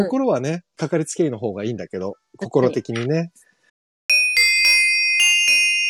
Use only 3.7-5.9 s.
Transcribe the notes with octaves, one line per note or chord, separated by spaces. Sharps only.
D#7
C7
D#7
F7
D#7